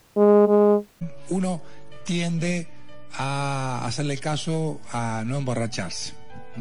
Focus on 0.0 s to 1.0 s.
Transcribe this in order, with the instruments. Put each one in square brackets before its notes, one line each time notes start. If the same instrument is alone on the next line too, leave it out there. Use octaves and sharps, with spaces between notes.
[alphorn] G#3
G#3